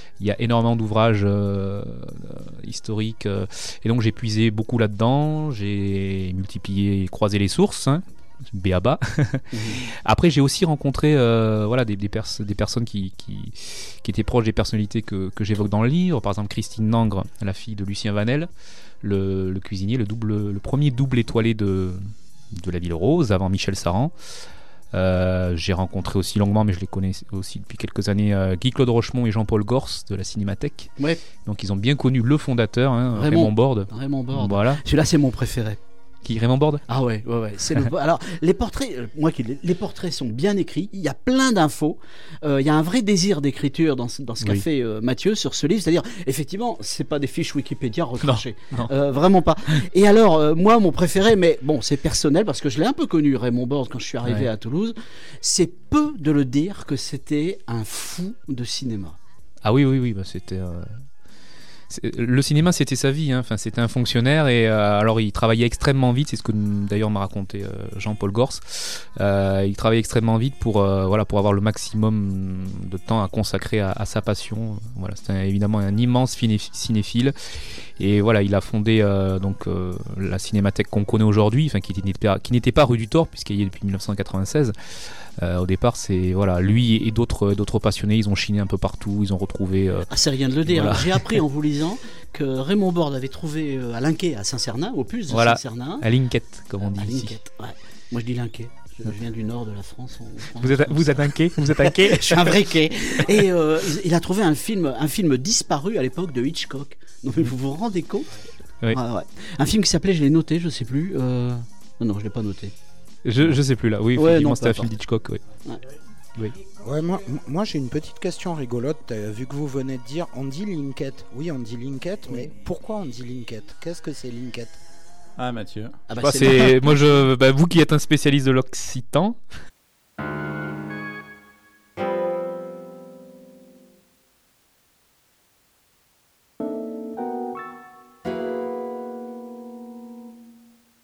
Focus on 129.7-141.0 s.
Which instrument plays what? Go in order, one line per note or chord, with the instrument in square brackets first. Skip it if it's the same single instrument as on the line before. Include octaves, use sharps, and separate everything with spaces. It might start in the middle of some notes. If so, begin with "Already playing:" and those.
[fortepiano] D2 [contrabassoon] G#2 [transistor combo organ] F4 F#4
[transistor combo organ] G#4 C#6
[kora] F3 G3 B3 C4
[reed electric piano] A#3 C4 D4 D#4 A4 E5
B3 F#4 A#4 F#5 G5
C#6 E6 A6
[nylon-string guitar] A#3 B3 E4 F#4 G#4